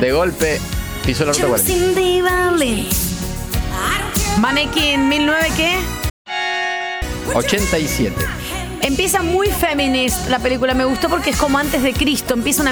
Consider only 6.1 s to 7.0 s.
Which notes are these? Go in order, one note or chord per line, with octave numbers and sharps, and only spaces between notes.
F#4 F5 F#5 G#5